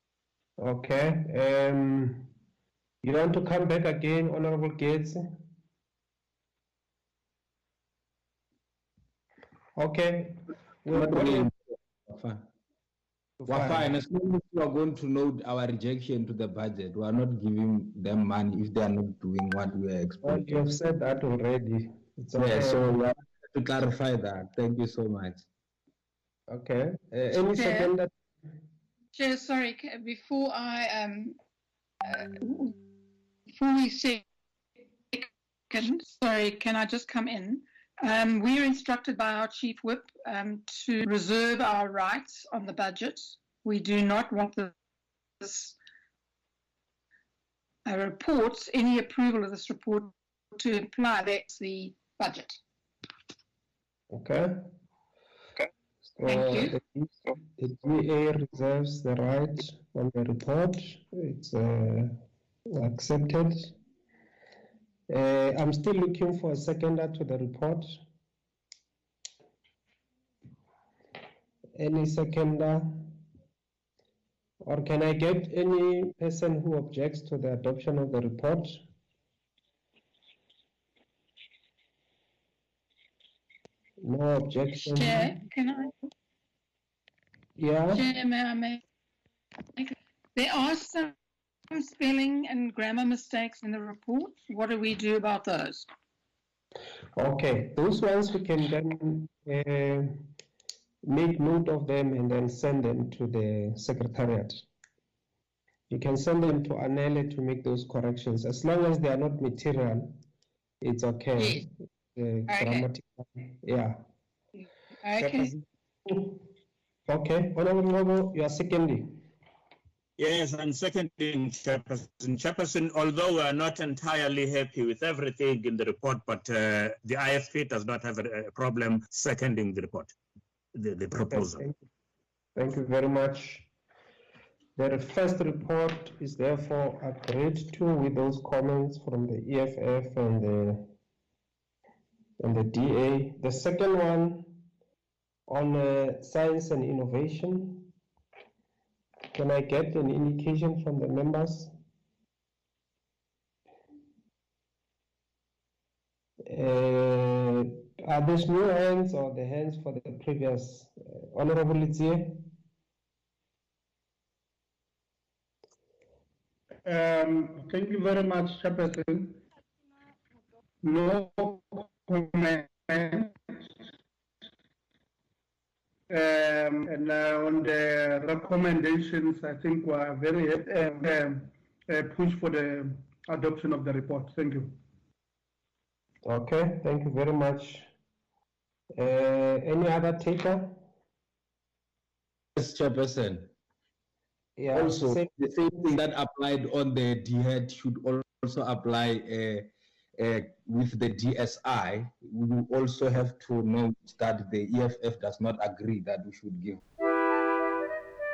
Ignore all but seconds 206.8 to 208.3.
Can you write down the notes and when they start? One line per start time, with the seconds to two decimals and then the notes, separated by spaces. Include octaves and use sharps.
206.98 E4 G4 B4 E5
207.28 A5
207.58 E5
207.79 D5
207.87 D#5
208.18 D5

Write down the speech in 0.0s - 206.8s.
Okay, um, you want to come back again, Honorable Gates? Okay. we'll go Fine. to- We're fine, as long as we are going to note our rejection to the budget, we are not giving them money if they are not doing what we are Well, you have said that already. It's okay. Yeah, so we have to clarify that. Thank you so much. Okay, uh, any Chair. second that, Chair, sorry, before I, um, uh, before we say, sorry, can I just come in? Um, we are instructed by our chief whip um, to reserve our rights on the budget. We do not want this uh, report, any approval of this report to imply that's the budget. okay? So Thank the the DA reserves the right on the report. It's uh, accepted. Uh, I'm still looking for a seconder to the report. Any seconder? Or can I get any person who objects to the adoption of the report? No objection? Chair, can I? Yeah? Chair, may I make? There are some spelling and grammar mistakes in the report. What do we do about those? Okay, those ones we can then uh, make note of them and then send them to the secretariat. You can send them to Anele to make those corrections. As long as they are not material, it's okay. Uh, grammatical, yeah. Okay. Okay, Honorable Ngobo, you are seconding. Yes, and seconding Chairperson. Chairperson, although we are not entirely happy with everything in the report, but uh, the IFP does not have a, a, problem seconding the report, the, the proposal. Thank you. Thank you very much. The first report is therefore agreed to with those comments from the EFF and the and the DA. The second one on uh, science and innovation. Can I get an indication from the members? Uh, are these new hands or the hands for the previous? Uh, Honorable Lidzie? Um, thank you very much, Chairperson. No comment. Um, and uh, on the recommendations, I think we are very uh, um, uh, push for the adoption of the report. Thank you. Okay, thank you very much. Uh, any other taker? Yes, Chairperson. Yeah, also, same- the same thing that applied on the DHET should also apply uh, with the DSI. We also have to note that the EFF does not agree that we should give